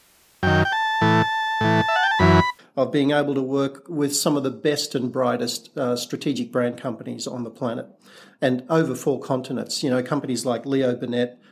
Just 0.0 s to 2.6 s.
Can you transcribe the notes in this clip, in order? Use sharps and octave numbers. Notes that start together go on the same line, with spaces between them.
F#2 D#3 G5
G5
A5
A2 E3
A2 E3
E5
F#5
G5
A5
F#2 E3 B5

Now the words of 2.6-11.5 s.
of being able to work with some of the best and brightest uh, strategic brand companies on the planet and over four continents. You know, companies like Leo Burnett,